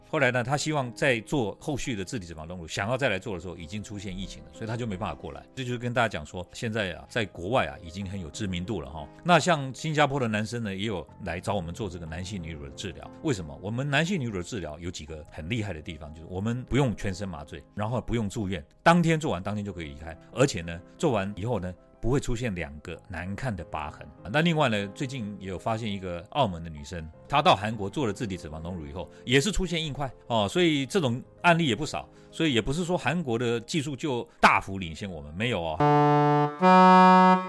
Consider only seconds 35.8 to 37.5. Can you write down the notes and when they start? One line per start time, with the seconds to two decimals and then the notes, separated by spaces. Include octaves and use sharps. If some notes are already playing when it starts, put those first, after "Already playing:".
Already playing: D3
36.61 F#3